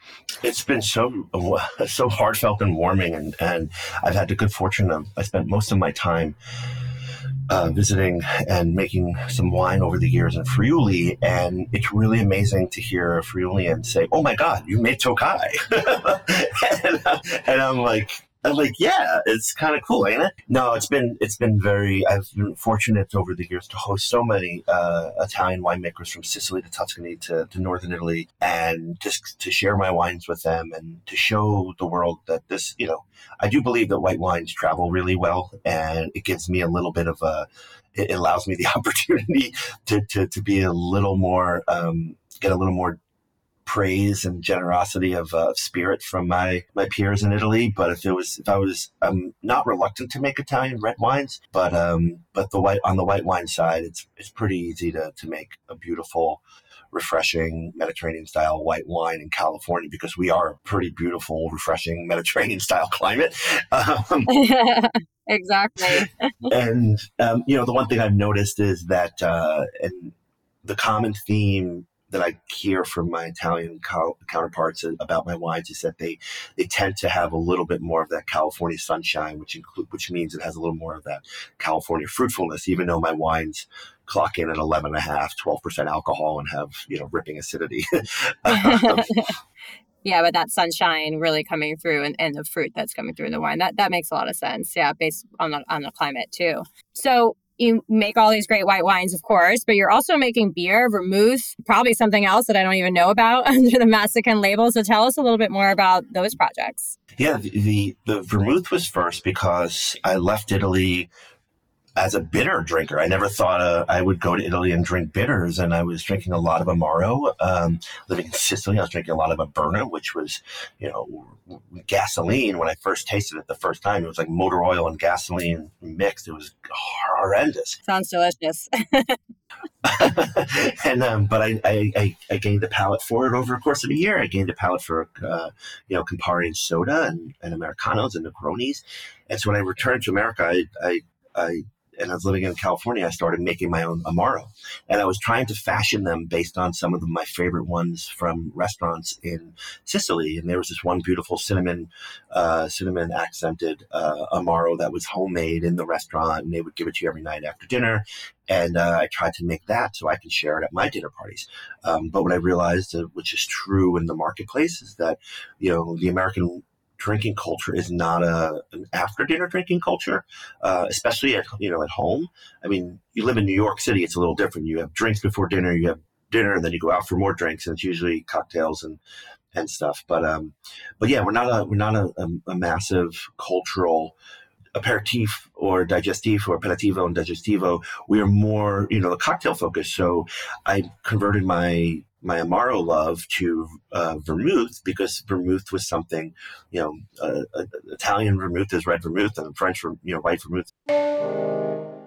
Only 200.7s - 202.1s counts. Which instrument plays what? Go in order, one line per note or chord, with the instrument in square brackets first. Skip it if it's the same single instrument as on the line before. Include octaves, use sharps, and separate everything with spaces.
[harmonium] D4 [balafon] D5
[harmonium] C3 D#3 G#3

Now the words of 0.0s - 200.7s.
It's been so so heartfelt and warming, and and I've had the good fortune of I spent most of my time uh, visiting and making some wine over the years in Friuli, and it's really amazing to hear a Friulian say, "Oh my God, you made Tokai," and, uh, and I'm like, I'm like, yeah, it's kind of cool, ain't it? No, it's been it's been very. I've been fortunate over the years to host so many uh, Italian winemakers from Sicily to Tuscany to, to northern Italy, and just to share my wines with them and to show the world that this, you know, I do believe that white wines travel really well, and it gives me a little bit of a. It allows me the opportunity to to, to be a little more um, get a little more praise and generosity of uh, spirit from my my peers in Italy. But if it was, if I was, I'm not reluctant to make Italian red wines, but um, but the white on the white wine side, it's it's pretty easy to to make a beautiful refreshing Mediterranean style white wine in California because we are a pretty beautiful, refreshing Mediterranean style climate. Um, exactly. and, um, you know, the one thing I've noticed is that, uh, and the common theme that I hear from my Italian co- counterparts about my wines is that they they tend to have a little bit more of that California sunshine, which include which means it has a little more of that California fruitfulness. Even though my wines clock in at 11 and a half, 12 percent alcohol, and have you know ripping acidity. Um, yeah, but that sunshine really coming through and, and the fruit that's coming through in the wine that that makes a lot of sense. Yeah, based on the on the climate too. So you make all these great white wines, of course, but you're also making beer, vermouth, probably something else that I don't even know about under the Massican label. So tell us a little bit more about those projects. Yeah, the, the, the vermouth was first because I left Italy as a bitter drinker. I never thought uh, I would go to Italy and drink bitters, and I was drinking a lot of Amaro. Um, living in Sicily, I was drinking a lot of Averna, which was, you know, gasoline. When I first tasted it the first time, it was like motor oil and gasoline mixed. It was horrendous. Sounds delicious. and um, but I, I, I gained a palate for it over the course of a year. I gained a palate for uh, you know Campari and soda and, and Americanos and Negronis. And so when I returned to America, I, I, I and I was living in California, I started making my own Amaro. And I was trying to fashion them based on some of the, my favorite ones from restaurants in Sicily. And there was this one beautiful cinnamon, uh, cinnamon accented uh, Amaro that was homemade in the restaurant. And they would give it to you every night after dinner. And uh, I tried to make that so I can share it at my dinner parties. Um, but what I realized, which is true in the marketplace, is that, you know, the American drinking culture is not a an after dinner drinking culture, uh, especially at you know at home. I mean, you live in New York City; it's a little different. You have drinks before dinner, you have dinner, and then you go out for more drinks, and it's usually cocktails and and stuff. But um, but yeah, we're not a we're not a, a, a massive cultural aperitif or digestif or aperitivo and digestivo. We are more you know cocktail focused. So I converted my my Amaro love to uh, vermouth because vermouth was something, you know, uh, uh, Italian vermouth is red vermouth and French, you know, white vermouth